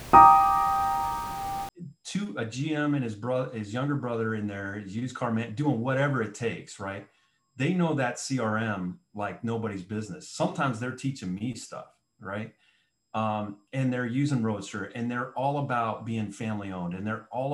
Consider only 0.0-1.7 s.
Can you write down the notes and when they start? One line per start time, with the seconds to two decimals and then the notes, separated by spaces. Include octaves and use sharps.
0.13 G5 A#5 D6 D#6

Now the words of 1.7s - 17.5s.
two a GM and his brother, his younger brother in there, his used car man, doing whatever it takes, right? They know that CRM like nobody's business. Sometimes they're teaching me stuff, right? Um, and they're using Roadster, and they're all about being family owned, and they're all